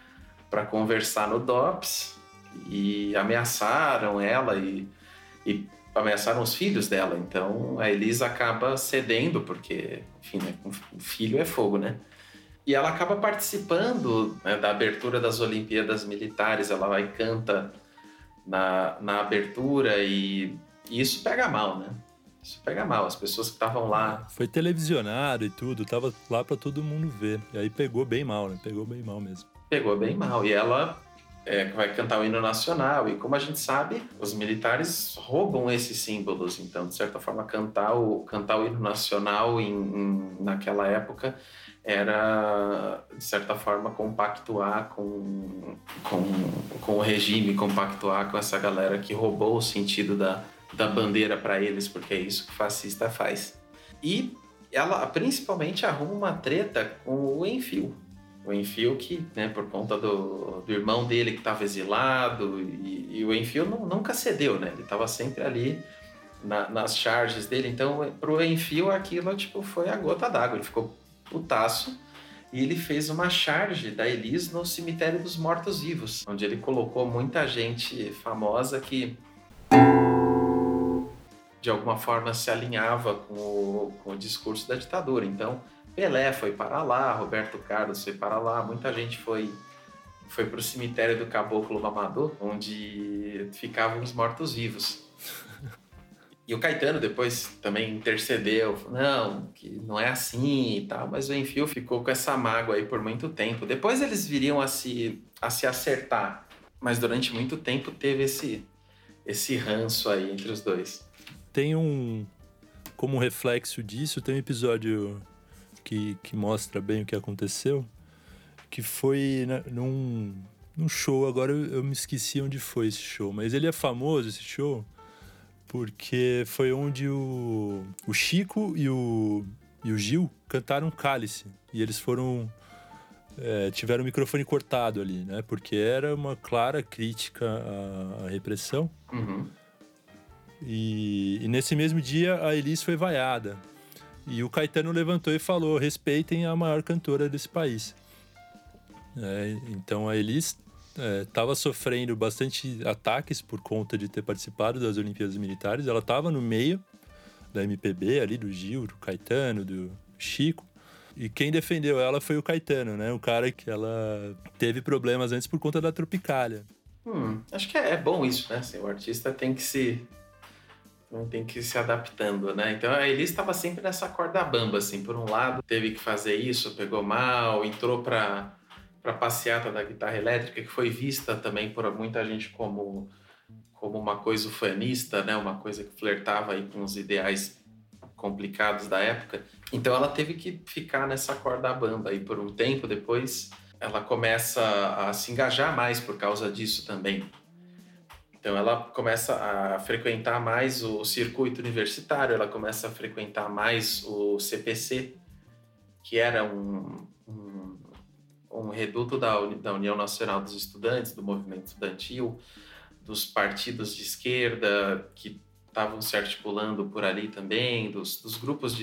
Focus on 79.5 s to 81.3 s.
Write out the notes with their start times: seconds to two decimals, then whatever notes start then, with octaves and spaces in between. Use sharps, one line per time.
79.71 F2 B2 C#4 E5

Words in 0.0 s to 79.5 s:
para conversar no DOPS e ameaçaram ela e, e ameaçaram os filhos dela. Então a Elisa acaba cedendo, porque, enfim, né, um filho é fogo, né? E ela acaba participando né, da abertura das Olimpíadas Militares, ela vai e canta na, na abertura e, e isso pega mal, né? Isso pega mal. As pessoas que estavam lá. Foi televisionado e tudo, tava lá para todo mundo ver. E aí pegou bem mal, né? Pegou bem mal mesmo. Pegou bem mal. E ela é, vai cantar o hino nacional. E como a gente sabe, os militares roubam esses símbolos. Então, de certa forma, cantar o, cantar o hino nacional em, em naquela época era, de certa forma, compactuar com, com, com o regime, compactuar com essa galera que roubou o sentido da, da bandeira para eles, porque é isso que o fascista faz. E ela principalmente arruma uma treta com o Enfio. O Enfio que, né, por conta do, do irmão dele que estava exilado, e, e, o Enfio não, nunca cedeu, né? Ele estava sempre ali na, nas charges dele. Então, pro Enfio aquilo tipo, foi a gota d'água. Ele ficou putaço e ele fez uma charge da Elis no cemitério dos mortos-vivos, onde ele colocou muita gente famosa que